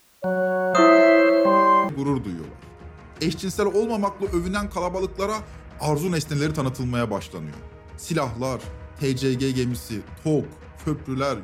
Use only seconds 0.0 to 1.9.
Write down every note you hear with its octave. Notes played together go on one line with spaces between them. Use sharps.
F#3 C#5
E4 C5 E5 C#6 D#6
G3 C6